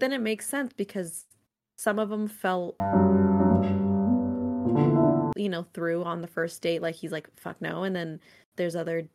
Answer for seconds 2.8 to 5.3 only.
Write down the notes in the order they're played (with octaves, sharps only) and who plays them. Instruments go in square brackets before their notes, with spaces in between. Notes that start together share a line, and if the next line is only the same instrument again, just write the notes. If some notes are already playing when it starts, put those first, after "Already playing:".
Already playing: [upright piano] G2
[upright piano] F#2 [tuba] G3
[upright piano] F#2
G2
[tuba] B3
[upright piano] A#2
D3
E3
E4
D4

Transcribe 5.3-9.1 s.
you know, through on the first date, like he's like, fuck no. And then there's other